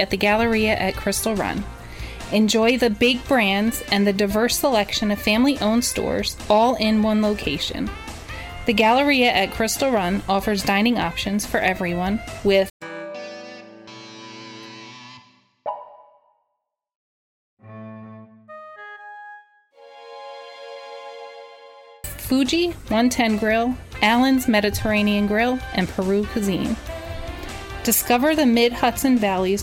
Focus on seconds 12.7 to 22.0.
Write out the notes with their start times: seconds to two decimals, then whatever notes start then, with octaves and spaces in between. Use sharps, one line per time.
12.81 E3 G3 D#4
13.14 A2 B3
13.87 B2
14.63 B5
15.66 D5 D#5 F#5 G#5 A#5 B5
17.62 A2 A3
18.49 D#5
18.77 G#4
18.98 G#5
19.77 A#4 C#5 F5 G#5 C6